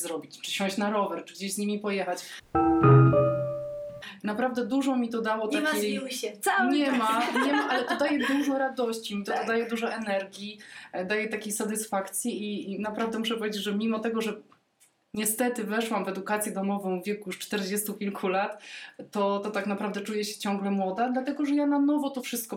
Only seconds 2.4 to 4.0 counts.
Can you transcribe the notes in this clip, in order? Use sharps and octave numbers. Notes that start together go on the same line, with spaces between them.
C#2 E4 A#4 G5 E6
C3 D#4 E4 G#4 D#6 F6
D5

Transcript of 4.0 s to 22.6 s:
Naprawdę dużo mi to dało Nie ma takiej... zwiły się. Cały Nie czas. ma, nie ma, ale to daje dużo radości, mi to Tak. daje dużo energii, e, daje takiej satysfakcji i, i naprawdę muszę powiedzieć, że mimo tego, że niestety weszłam w edukację domową w wieku już 40 kilku lat, to, to tak naprawdę czuję się ciągle młoda, dlatego że ja na nowo to wszystko